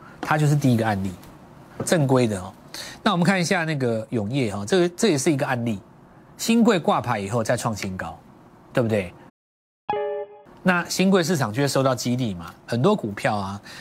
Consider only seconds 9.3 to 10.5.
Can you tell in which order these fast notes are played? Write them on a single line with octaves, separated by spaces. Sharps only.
G#5 G#4 D5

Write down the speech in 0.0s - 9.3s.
它就是第一个案例，正规的哦。那我们看一下那个永业哈，这个这也是一个案例，新贵挂牌以后再创新高，对不对？